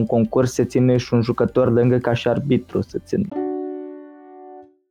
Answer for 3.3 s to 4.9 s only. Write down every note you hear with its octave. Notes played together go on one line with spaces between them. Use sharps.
D4 F#4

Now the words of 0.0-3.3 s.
un concurs se ține și un jucător lângă ca și arbitru să, țin,